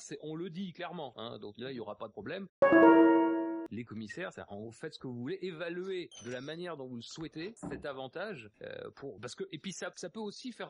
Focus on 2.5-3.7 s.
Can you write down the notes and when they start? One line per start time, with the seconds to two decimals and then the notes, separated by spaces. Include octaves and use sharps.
2.62 C#5
2.72 E4
2.83 A#4